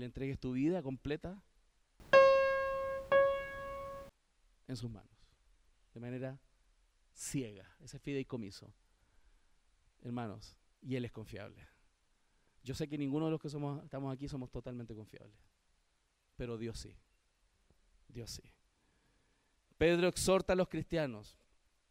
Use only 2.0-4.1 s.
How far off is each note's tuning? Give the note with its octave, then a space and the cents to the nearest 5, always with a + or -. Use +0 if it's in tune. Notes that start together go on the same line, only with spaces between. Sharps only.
C#5 -45
C#5 -10